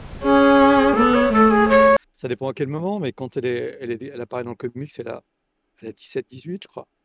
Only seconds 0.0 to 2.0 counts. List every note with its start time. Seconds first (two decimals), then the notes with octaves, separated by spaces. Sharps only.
0.23 C#4 G#4
0.96 B3 A4
1.14 C#5
1.33 A3 A4
1.51 G#4
1.69 C#5